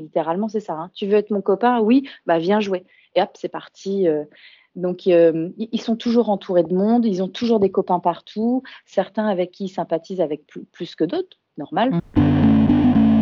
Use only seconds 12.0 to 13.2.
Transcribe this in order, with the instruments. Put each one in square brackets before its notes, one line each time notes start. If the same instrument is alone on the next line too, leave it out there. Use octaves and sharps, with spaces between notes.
[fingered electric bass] F#2 D3 B3 D4
A3 C#4
B3 D4
B3
A3 C#4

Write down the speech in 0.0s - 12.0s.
Littéralement, c'est ça. Hein. tu veux être mon copain? Oui, bah viens jouer. Et hop, c'est parti. Donc, ils sont toujours entourés de monde, ils ont toujours des copains partout, certains avec qui ils sympathisent avec plus que d'autres, normal mm.